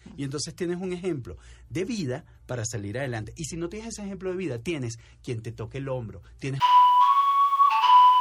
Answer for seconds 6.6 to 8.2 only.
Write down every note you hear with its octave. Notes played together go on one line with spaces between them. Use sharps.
B5
C#6
A5
B5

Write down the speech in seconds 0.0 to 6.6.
Y entonces tienes un ejemplo de vida para salir adelante. Y si no tienes ese ejemplo de vida, tienes quien te toque el hombro, tienes